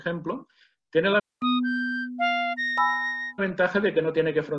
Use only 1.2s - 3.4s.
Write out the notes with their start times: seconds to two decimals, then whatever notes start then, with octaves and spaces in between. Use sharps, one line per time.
1.42 B3 D#6
1.64 G6
2.19 F5
2.57 A#6
2.77 G#5 B5 E6